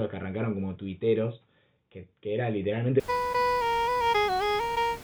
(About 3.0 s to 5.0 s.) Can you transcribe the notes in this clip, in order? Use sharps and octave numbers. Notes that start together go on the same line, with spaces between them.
B4
B4
A#4
B4
A#4
G#4
F#4
G#4
A#4
A#4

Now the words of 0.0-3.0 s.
los que arrancaron como tuiteros, que, que era literalmente